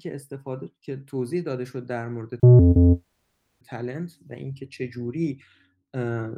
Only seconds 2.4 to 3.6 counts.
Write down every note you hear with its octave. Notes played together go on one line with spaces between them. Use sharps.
B2
F2
F2